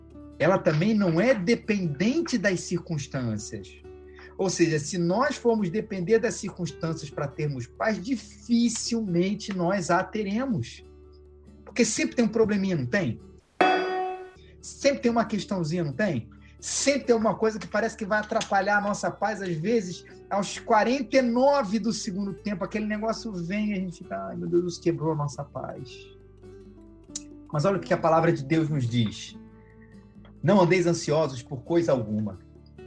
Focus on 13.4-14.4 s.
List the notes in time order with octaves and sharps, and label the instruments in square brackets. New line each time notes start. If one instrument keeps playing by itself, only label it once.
[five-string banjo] F#4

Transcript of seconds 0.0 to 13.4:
ela também não é dependente das circunstâncias. Ou seja, se nós formos depender das circunstâncias para termos paz, dificilmente nós a teremos. Porque sempre tem um probleminha, não tem?